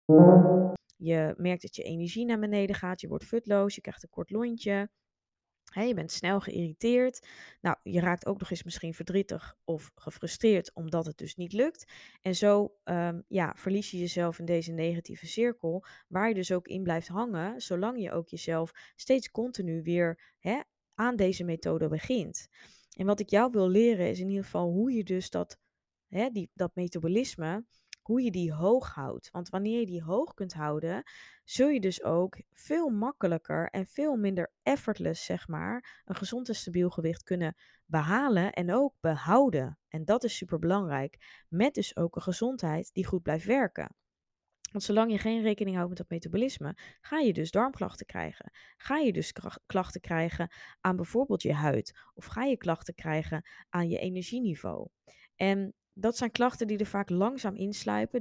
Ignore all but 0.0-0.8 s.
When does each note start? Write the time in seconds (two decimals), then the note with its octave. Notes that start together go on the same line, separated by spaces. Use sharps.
0.09 D#3
0.18 F3
0.27 F#3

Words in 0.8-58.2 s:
Je merkt dat je energie naar beneden gaat, je wordt futloos, je krijgt een kort lontje je bent snel geïrriteerd. Nou, je raakt ook nog eens misschien verdrietig of gefrustreerd omdat het dus niet lukt. En zo ehm, ja, verlies je jezelf in deze negatieve cirkel, waar je dus ook in blijft hangen, zolang je ook jezelf steeds continu weer aan deze methode begint. En wat ik jou wil leren is in ieder geval hoe je dus dat, die, dat metabolisme hoe je die hoog houdt. Want wanneer je die hoog kunt houden, zul je dus ook veel makkelijker en veel minder effortless, zeg maar, een gezond en stabiel gewicht kunnen behalen en ook behouden. En dat is super belangrijk. Met dus ook een gezondheid die goed blijft werken. Want zolang je geen rekening houdt met dat metabolisme, ga je dus darmklachten krijgen. Ga je dus klachten krijgen aan bijvoorbeeld je huid. Of ga je klachten krijgen aan je energieniveau. En dat zijn klachten die er vaak langzaam insluipen.